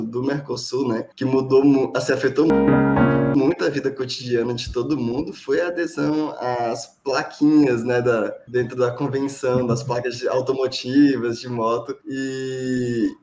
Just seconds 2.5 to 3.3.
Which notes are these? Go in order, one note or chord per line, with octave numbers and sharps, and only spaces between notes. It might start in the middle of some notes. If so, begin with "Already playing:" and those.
Already playing: C#2 C#3 A#3 A#4
C#2 C#3
A#1 A#2 C#3 C#4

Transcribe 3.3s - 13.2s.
muito a vida cotidiana de todo mundo, foi a adesão às plaquinhas, né? Da, dentro da convenção, das placas de automotivas, de moto. E.